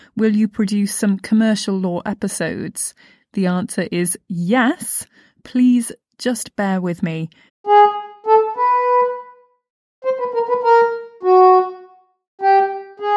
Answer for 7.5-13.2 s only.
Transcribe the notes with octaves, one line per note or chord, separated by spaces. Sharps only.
G#4
A4
B4
C5
B4
A#4
B4
A#4
F#4
G4
G#4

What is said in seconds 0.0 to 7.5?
Will you produce some commercial law episodes? The answer is yes. Please just bear with me.